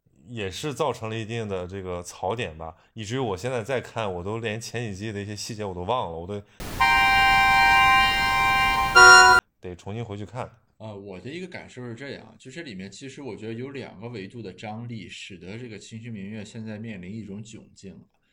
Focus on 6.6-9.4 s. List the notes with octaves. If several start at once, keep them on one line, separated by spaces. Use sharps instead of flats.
G5 A#5 C6
F#4 B4 F6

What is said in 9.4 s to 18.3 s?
得重新回去看。啊、我的一个感受是这样，就这里面其实我觉得有两个维度的张力，使得这个《秦时明月》现在面临一种窘境了。